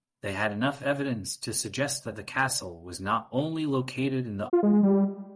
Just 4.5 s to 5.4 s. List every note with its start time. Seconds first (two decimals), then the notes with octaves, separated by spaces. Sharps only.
4.53 F4
4.63 G#3
4.73 G#3
4.83 G3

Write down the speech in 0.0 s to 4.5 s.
they had enough evidence to suggest that the castle was not only located in the